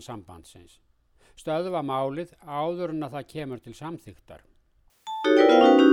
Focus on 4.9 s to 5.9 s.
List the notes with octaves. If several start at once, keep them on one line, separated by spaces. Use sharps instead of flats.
A5
D#4 F#4 G4 A4 C#5
E4 A#4 B4 D5 G5
B3 F4 A#4 C5 F5 G5
C#4 D#4 F#4 B4
C#4 D#4 E4 F#4 G4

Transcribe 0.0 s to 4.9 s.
sambandsins. Stöðva málið áður en að það kemur til samþyktar.